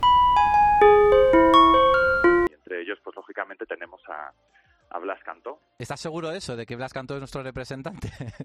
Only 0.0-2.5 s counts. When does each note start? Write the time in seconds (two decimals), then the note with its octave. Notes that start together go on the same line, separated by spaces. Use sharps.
0.03 B5
0.36 G#5
0.54 G#5
0.82 G#4
1.12 C5
1.33 E4
1.54 C#6
1.74 C5
1.94 F6
2.24 F4